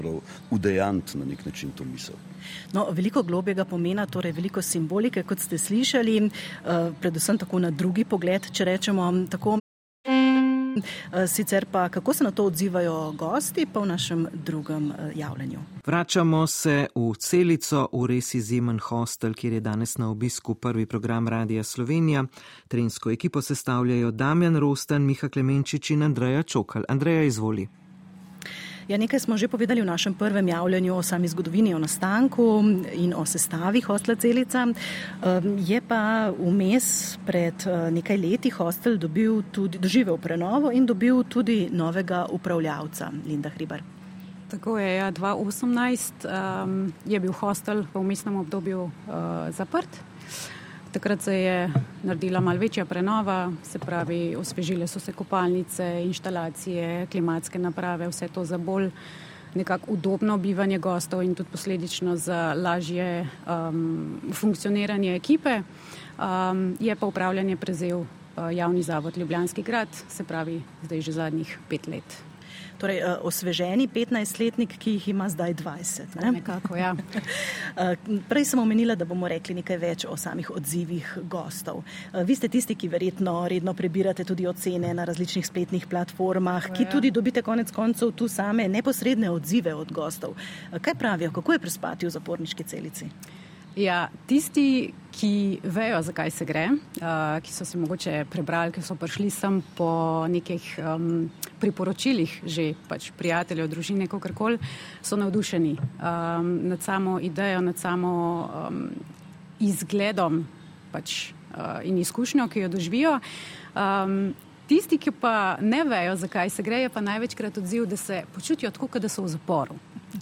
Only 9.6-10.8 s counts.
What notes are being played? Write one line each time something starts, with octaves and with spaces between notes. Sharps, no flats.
C4